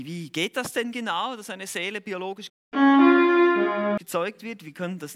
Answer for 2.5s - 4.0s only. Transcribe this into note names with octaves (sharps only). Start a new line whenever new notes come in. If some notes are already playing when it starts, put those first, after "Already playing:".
C#4
F4
G#3